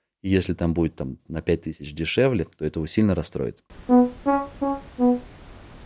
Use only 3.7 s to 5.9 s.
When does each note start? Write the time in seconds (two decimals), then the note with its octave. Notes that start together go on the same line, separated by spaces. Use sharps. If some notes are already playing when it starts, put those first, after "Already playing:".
3.89 B3
4.26 C#4
4.62 C#4
4.99 B3